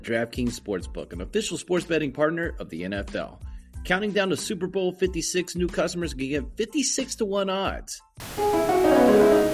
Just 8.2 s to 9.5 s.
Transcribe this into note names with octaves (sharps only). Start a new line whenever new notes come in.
G#4
E4
F#4
D#4
C#4
B3
G#3
E4
D#4